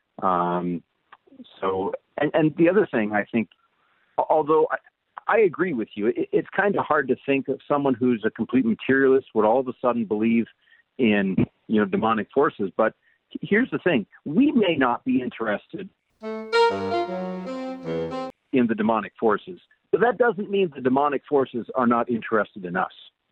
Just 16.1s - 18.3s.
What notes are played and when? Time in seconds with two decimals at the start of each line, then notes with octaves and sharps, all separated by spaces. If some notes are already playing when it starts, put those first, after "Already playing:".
16.22 A3
16.53 A#4
16.70 G2
16.91 F4
17.08 F#3
17.46 C4
17.85 E2
18.11 C4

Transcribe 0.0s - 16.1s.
um, so, and, and the other thing I think, although I, I agree with you, it, it's kind of hard to think of someone who's a complete materialist would all of a sudden believe in you know demonic forces. But here's the thing: we may not be interested